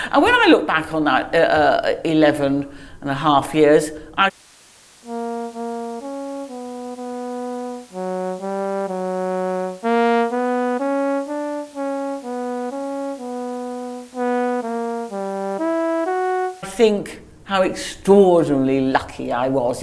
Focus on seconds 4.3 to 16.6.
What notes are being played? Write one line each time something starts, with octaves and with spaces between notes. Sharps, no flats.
A#3
A#3
C#4
B3
B3
F#3
G3
F#3
A#3
B3
C#4
D4
C#4
B3
C#4
B3
B3
A#3
G3
E4
F#4